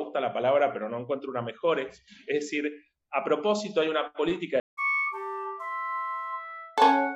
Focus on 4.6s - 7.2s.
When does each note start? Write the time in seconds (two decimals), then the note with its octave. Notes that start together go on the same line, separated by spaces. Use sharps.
4.78 C#6 D6
5.13 G4 A5
5.60 E5 C6
6.78 C#4 A4 C#5 F#5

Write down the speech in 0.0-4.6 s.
gusta la palabra, pero no encuentro una mejor, es decir, a propósito hay una política